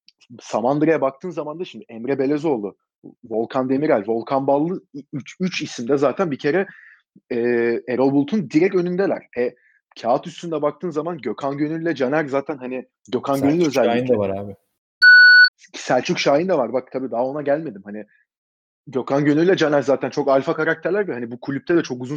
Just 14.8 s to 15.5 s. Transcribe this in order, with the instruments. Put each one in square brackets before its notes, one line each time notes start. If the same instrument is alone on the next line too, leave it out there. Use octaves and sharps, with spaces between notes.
[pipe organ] F#6